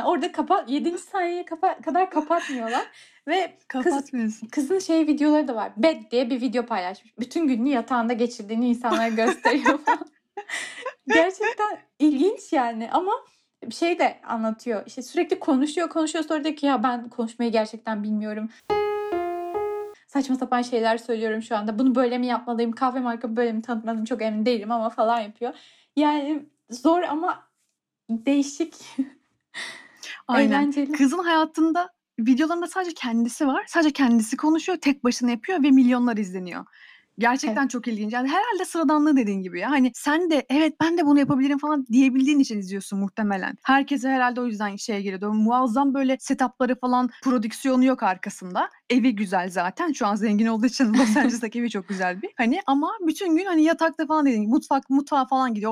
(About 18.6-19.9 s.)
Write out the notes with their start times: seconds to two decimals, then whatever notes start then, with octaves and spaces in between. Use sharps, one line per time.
18.70 G#4
19.12 F4
19.54 G#4